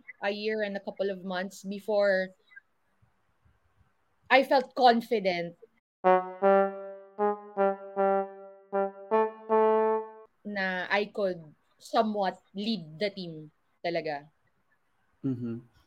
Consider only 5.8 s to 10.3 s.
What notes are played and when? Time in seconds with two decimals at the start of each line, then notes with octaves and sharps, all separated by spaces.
6.05 F#3
6.43 G3
7.19 G#3
7.58 G3
7.97 G3
8.73 G3
9.12 A3
9.51 A3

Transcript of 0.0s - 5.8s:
a year and a couple of months before I felt confident